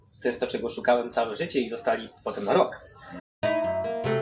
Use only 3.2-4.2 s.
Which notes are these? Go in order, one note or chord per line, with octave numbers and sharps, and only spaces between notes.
D#4 E4 C#5
F#2
A#3
C3 F#3 A3